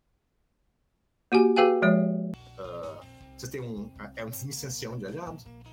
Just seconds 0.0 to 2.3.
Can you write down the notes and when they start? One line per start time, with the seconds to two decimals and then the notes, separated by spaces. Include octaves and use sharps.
1.32 A#3 F#4 G4 G#5
1.56 F#4 G#4 B4 F5 G5 G#5
1.82 F3 G#3 C#5